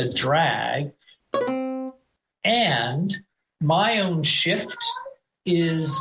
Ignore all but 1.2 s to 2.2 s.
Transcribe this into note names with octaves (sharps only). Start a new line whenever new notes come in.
C#5
B4
C4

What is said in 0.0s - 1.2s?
a drag.